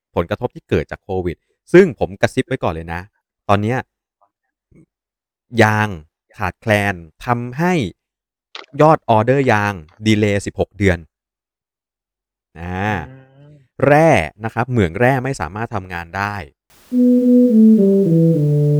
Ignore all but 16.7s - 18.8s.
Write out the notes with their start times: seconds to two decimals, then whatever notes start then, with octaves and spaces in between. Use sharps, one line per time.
16.93 B3
17.21 B3
17.49 A3
17.78 G3
18.06 E3
18.34 D3